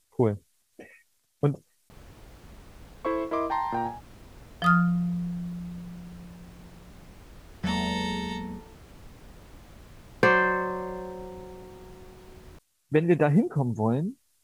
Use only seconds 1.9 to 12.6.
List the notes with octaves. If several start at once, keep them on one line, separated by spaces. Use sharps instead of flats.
E4 A4 C5 E5 C#6
E4 A#4 D#5 C6 D6
G5 A5 A#5 C6
A#2 G5 A#5
G#5
F3 D#6 F6
E2 F#3 G#3 A#3 A4 A#5
F#3 C5 D5